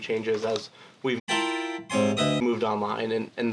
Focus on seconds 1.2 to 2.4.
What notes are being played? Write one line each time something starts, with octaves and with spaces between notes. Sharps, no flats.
E4 F4 A#4 G5 A5 B5
G#2 C3 C#5 G#5 C6
D2 B4 D#5 E5 D#6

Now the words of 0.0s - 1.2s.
changes as we've